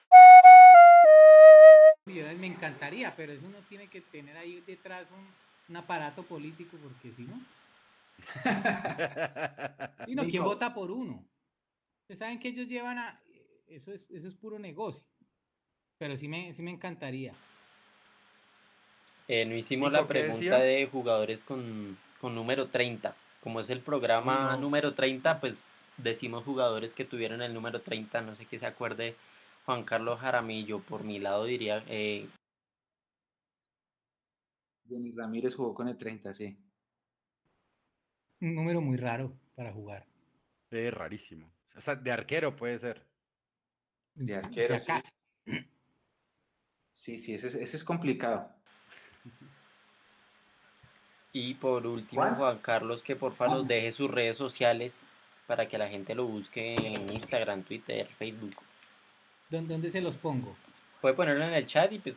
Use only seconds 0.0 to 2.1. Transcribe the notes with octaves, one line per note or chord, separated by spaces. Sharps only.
F#5
F#5
F5
D#5